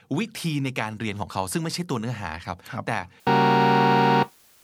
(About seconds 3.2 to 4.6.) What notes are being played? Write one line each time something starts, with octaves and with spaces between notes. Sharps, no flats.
C#3 G3 A#3 F#4 A#4